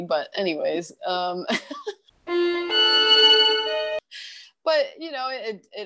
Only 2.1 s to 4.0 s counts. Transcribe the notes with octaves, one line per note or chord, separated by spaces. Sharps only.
F4
A4 F#6
D#5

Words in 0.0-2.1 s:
but anyways, um,